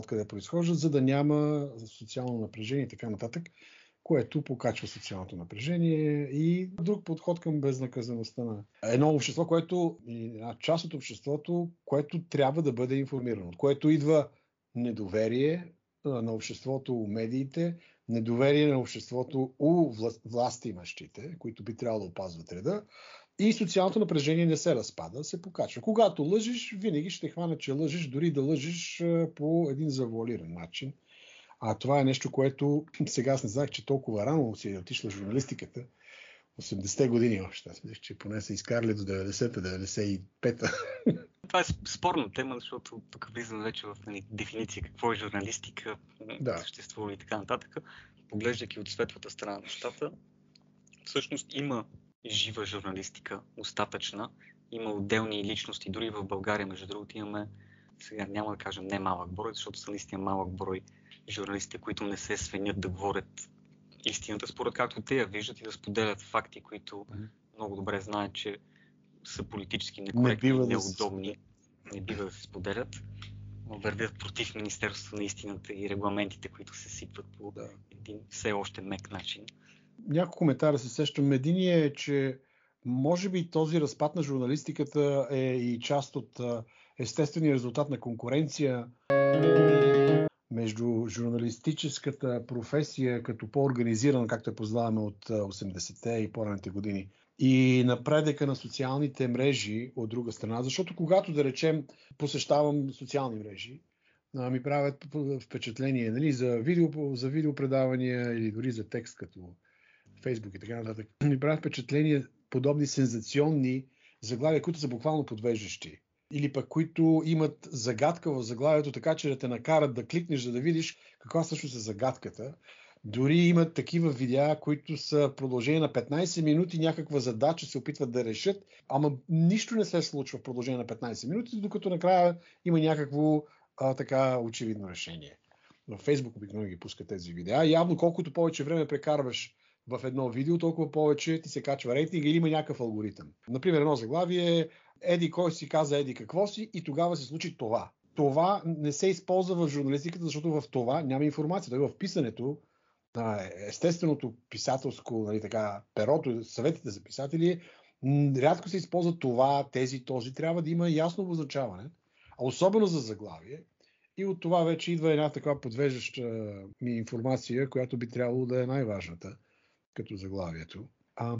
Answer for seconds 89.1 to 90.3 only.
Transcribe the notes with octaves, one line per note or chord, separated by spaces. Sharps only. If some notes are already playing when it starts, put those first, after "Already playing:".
Already playing: C#3 C#5
D#3
E3 G#4
D#3
C#3
C#3
C#3
D#3